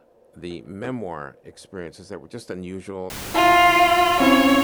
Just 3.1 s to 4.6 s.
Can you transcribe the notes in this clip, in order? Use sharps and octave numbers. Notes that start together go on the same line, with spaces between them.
E4 F4 E5 D#7
C4 C#4 E4 C#5